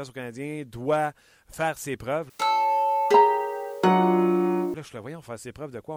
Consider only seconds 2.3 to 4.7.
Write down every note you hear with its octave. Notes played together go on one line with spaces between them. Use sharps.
A4 C#5 E6
G4 G#4 A#4 A#5
F#3 D4 D#4 F4 F#5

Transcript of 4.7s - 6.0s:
Là, je le voyons faire ses preuves de quoi?